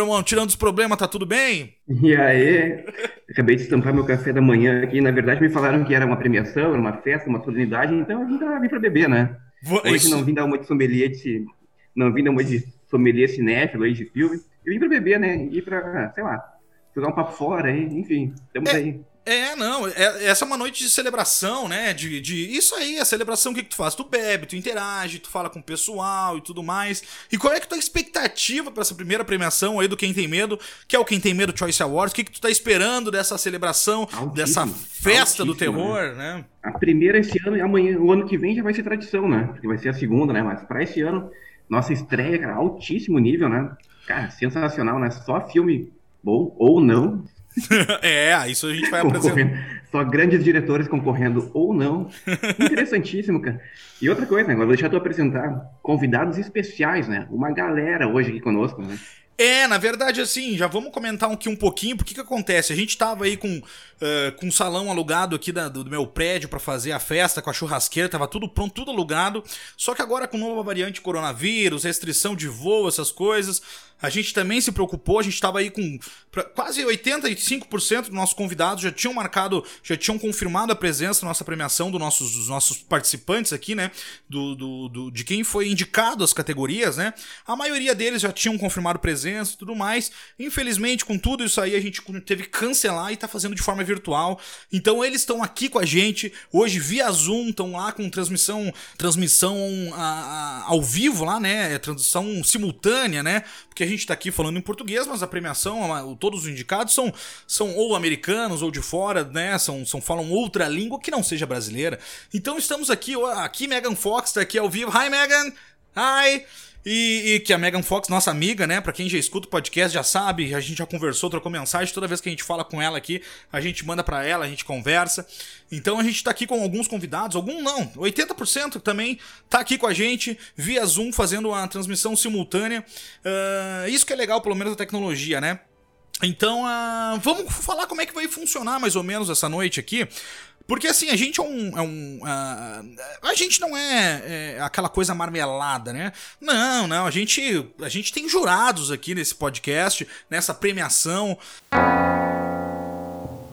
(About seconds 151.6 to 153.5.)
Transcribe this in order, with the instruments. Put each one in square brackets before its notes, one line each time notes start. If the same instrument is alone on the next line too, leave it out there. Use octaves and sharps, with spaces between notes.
[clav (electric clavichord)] F2 B3 C#4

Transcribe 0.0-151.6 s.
irmão? Tirando os problemas, tá tudo bem? E aí? Acabei de estampar meu café da manhã aqui. Na verdade, me falaram que era uma premiação, era uma festa, uma solenidade, então eu vim vim pra beber, né? Hoje não vim dar uma de sommelier de, não vim dar uma de sommelier cinéfilo aí de filme. Eu vim pra beber, né? E pra, sei lá, jogar um papo fora, hein? enfim, estamos é, aí. É, não, é, essa é uma noite de celebração, né? De, de isso aí, a celebração, o que, que tu faz? Tu bebe, tu interage, tu fala com o pessoal e tudo mais. E qual é que tua expectativa para essa primeira premiação aí do Quem Tem Medo, que é o Quem Tem Medo Choice Awards? O que, que tu tá esperando dessa celebração, altíssimo, dessa festa do terror, né? né? A primeira esse ano e amanhã, o ano que vem já vai ser tradição, né? Porque vai ser a segunda, né? Mas para esse ano, nossa estreia, cara, altíssimo nível, né? Cara, sensacional, né? Só filme bom ou não. é, isso a gente vai apresentar. Só grandes diretores concorrendo ou não. Interessantíssimo, cara. E outra coisa, né? Agora vou deixar tu apresentar convidados especiais, né? Uma galera hoje aqui conosco, né? É, na verdade, assim, já vamos comentar aqui um pouquinho, porque que acontece? A gente tava aí com, uh, com um salão alugado aqui da, do meu prédio para fazer a festa, com a churrasqueira, tava tudo pronto, tudo alugado, só que agora com nova variante coronavírus, restrição de voo, essas coisas, a gente também se preocupou, a gente estava aí com quase 85% dos nossos convidados já tinham marcado, já tinham confirmado a presença na nossa premiação do nossos, dos nossos participantes aqui, né? Do, do, do, de quem foi indicado as categorias, né? A maioria deles já tinham confirmado presença e tudo mais. Infelizmente, com tudo isso aí, a gente teve que cancelar e tá fazendo de forma virtual. Então eles estão aqui com a gente hoje via Zoom, estão lá com transmissão, transmissão a, a, ao vivo lá, né? É transmissão simultânea, né? Porque a gente está aqui falando em português, mas a premiação, todos os indicados são, são ou americanos ou de fora, né? São, são falam outra língua que não seja brasileira. Então estamos aqui, aqui Megan Fox está aqui ao vivo. Hi Megan! Hi! E, e, que a Megan Fox, nossa amiga, né? Pra quem já escuta o podcast, já sabe, a gente já conversou, trocou mensagem. Toda vez que a gente fala com ela aqui, a gente manda para ela, a gente conversa. Então a gente tá aqui com alguns convidados, algum não, 80% também tá aqui com a gente, via Zoom, fazendo uma transmissão simultânea. Uh, isso que é legal, pelo menos, da tecnologia, né? Então, uh, vamos falar como é que vai funcionar mais ou menos essa noite aqui. Porque assim, a gente é um. É um uh, a gente não é, é, aquela coisa marmelada, né? Não, não. A gente, a gente tem jurados aqui nesse podcast, nessa premiação.